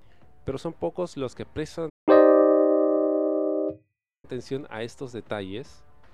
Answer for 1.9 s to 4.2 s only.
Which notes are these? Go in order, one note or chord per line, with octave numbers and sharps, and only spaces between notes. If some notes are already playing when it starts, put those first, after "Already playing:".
D#4 G4 C5 D5 D#5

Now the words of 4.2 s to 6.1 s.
atención a estos detalles,